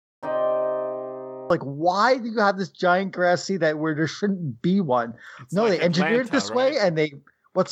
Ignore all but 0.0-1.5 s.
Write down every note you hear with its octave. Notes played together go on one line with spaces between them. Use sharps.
C3 D#4 D5 G5